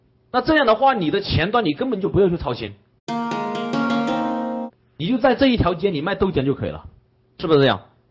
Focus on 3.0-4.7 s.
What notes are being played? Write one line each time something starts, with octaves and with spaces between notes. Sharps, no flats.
A#3
G#3
A#3
A#3 C#4
A#3 C#4
C4 D#4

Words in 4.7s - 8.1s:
你就在这一条街里卖豆浆就可以了。是不是这样？